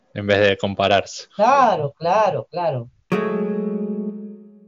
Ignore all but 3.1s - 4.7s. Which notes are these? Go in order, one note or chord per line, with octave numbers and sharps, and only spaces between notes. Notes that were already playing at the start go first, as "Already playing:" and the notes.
F#3 G#3 A3